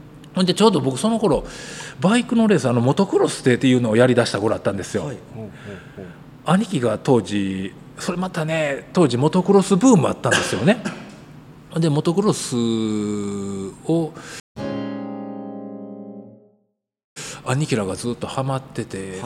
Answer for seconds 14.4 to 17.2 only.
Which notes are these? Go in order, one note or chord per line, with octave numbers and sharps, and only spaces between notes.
A#2 G3 G#3 C4 C#4 D#4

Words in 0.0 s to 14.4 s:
ほんでちょうど僕その頃バイクのレースあのモトクロスっていうのをやりだした頃だったんですよ。はい。兄貴が当時それまたね当時モトクロスブームあったんですよね。でモトクロスを